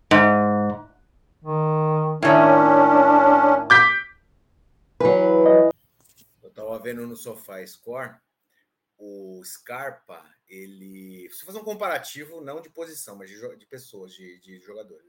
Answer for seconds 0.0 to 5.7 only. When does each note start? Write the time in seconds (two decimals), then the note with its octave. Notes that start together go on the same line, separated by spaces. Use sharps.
0.11 G#2
1.45 D#3
2.22 A2 D#3 C#4 D4
3.70 D6 G6 B6
5.00 E3 F#3 B4
5.46 D#5